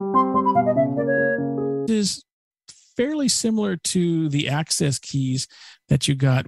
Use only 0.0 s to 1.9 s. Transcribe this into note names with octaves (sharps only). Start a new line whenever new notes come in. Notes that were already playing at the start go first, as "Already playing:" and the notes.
Already playing: G3
C4 C6
G3 C6
B5
B2 F5
D#5
C#3 E5
A#3 D5
C#5
A#3
C#3
G#4